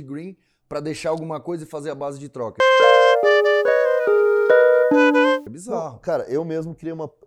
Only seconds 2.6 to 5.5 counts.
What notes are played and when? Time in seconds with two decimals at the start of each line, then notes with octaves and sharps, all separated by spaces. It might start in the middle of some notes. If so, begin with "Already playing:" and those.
Already playing: C5
2.80 A#4 D5 F5
3.23 G#4 D5
3.44 D5
3.64 B4 C#5 D#5
3.85 C5
4.00 B4
4.07 G#4 A#4
4.50 B4 D#5
4.91 D4 B4
5.13 B4
5.24 C5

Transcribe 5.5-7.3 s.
É Não, bizarro. cara, eu mesmo criei uma,